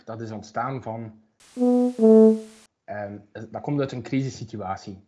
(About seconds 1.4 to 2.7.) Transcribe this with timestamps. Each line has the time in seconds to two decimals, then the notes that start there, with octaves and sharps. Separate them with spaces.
1.58 B3
2.00 A3